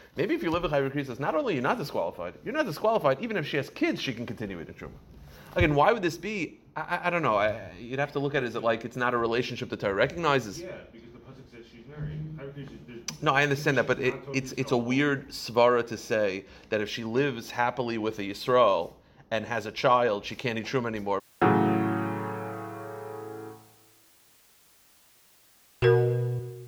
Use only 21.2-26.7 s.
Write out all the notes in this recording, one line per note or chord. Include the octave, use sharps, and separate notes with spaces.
A2 C#3 E3 F#3 A3
B2 F#4 A#4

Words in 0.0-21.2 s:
Maybe if you live with Chayvik Krisos, not only you're not disqualified, you're not disqualified. Even if she has kids, she can continue eating truma. Again, why would this be? I, I, I don't know. I, you'd have to look at it as it like it's not a relationship that Torah recognizes. Yeah, because the pasuk says she's married. No, I understand that, but it, it's it's a weird svara to say that if she lives happily with a Yisrael and has a child, she can't eat shum anymore.